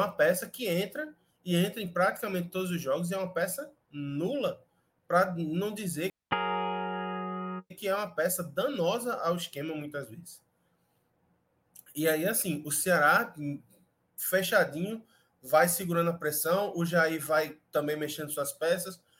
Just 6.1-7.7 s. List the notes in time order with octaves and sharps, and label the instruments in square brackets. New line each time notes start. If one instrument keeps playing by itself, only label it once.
[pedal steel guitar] F#3 G#4 A#4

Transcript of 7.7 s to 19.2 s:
que é uma peça danosa ao esquema muitas vezes. E aí, assim, o Ceará fechadinho, vai segurando a pressão, o Jair vai também mexendo suas peças,